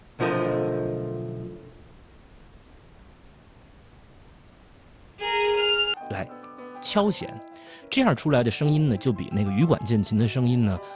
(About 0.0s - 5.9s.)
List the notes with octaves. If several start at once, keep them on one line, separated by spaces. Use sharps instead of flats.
B1 D3 F3 A3 A#4 D#5
G#4 A#4
F6